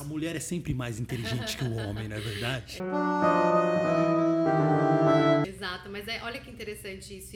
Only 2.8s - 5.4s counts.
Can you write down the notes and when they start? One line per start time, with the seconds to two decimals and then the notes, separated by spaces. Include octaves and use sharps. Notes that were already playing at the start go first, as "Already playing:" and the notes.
Already playing: F#3
2.92 D4
3.22 F3 D#5
3.53 D#5
3.76 F3
3.84 E3 E4
4.15 E4
4.46 D#3 G4
4.59 D3
4.73 D#3 E4
5.06 D3 E5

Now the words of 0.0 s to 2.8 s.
A mulher é sempre mais inteligente que o homem, não é verdade?